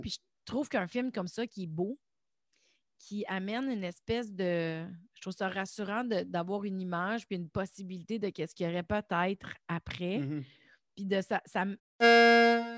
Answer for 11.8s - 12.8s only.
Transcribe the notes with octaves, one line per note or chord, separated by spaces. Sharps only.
A#3